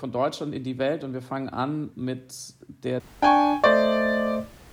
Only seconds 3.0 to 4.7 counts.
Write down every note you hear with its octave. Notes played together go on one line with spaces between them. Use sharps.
D4 G5 G#5 C#6
A3 C5 D5 D#5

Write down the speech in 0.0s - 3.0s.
von Deutschland in die Welt und wir fangen an mit der